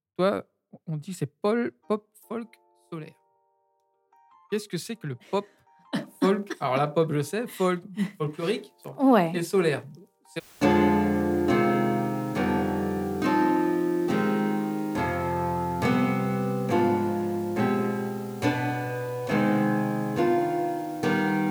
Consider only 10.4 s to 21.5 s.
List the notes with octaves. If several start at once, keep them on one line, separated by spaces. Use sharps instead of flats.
F2 D3 F3 G#3 D4
C3 D#3 G#3 C4 F4
F2 D3 G3 B3 D#4
F3 C4 D#4
D#3 G#3 C4 G4
F2 C3 F3
C3 G3 B3
G#2 F3 B3 D4 F4
B2 G#3 C4 G4
B2 B3 D4
C3 D#3 G#3 B3 D#4
D#3 B3 D4 F4
D#3 G3 B3